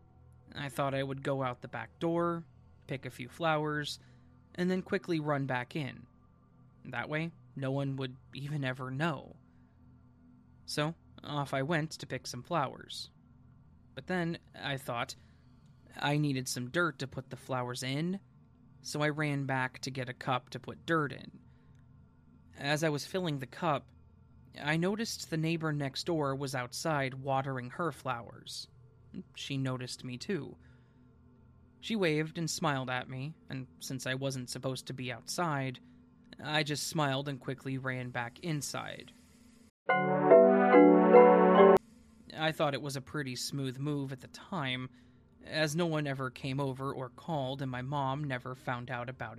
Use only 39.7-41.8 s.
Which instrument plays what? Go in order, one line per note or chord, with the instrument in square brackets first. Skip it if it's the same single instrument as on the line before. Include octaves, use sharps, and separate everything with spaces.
[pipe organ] D3 F#3 [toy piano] C5 F#5 C6
[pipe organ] G3 B3 [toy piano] E4 G4 B4 E5
[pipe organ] F#3 A3 [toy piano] D4 F#4 B4 F#5 C6
[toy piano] B4 F#5 B5
G4 D5 G5 C6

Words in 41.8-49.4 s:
I thought it was a pretty smooth move at the time, as no one ever came over or called, and my mom never found out about